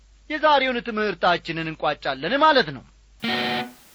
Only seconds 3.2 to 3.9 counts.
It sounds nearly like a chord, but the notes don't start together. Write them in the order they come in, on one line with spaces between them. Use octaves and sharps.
A#3 F#4 B3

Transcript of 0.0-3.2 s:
የዛሬውን ትምህርታችንን እንቋጫለን ማለት ነው።